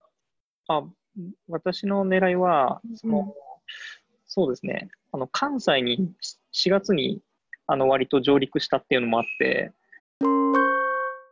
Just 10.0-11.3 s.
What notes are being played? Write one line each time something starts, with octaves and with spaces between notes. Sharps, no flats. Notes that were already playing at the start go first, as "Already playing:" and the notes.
C#4 A#4 C6
C5 C#6 G6